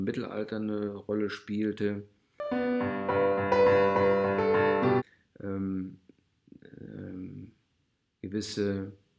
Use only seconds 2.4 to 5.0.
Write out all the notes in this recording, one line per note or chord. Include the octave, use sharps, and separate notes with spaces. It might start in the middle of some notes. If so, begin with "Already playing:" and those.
Already playing: D5
B3
G2
G2 B4
G2
B4
G2
G2 B4
G2
A4
G2
B2 G4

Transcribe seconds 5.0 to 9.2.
ähm, ähm, gewisse